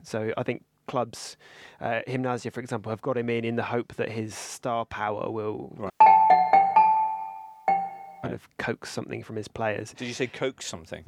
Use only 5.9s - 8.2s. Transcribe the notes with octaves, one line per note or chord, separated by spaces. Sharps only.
A5
G5
F#5
G5
A5
G5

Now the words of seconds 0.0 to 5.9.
So I think clubs, uh, Gimnasia, for example, have got him in in the hope that his star power will Right.